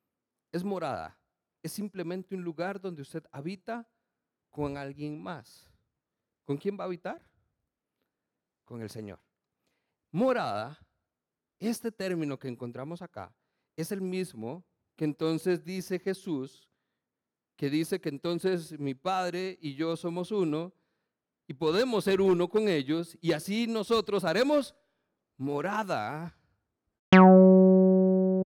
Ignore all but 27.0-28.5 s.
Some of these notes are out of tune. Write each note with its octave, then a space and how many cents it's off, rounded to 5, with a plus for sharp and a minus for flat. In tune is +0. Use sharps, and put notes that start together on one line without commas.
F#3 +25